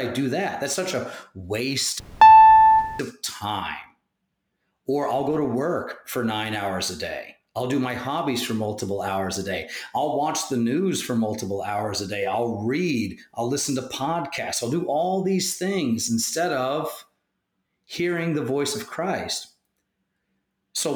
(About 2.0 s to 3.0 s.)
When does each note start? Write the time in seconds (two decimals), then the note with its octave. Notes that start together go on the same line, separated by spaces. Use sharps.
2.21 A5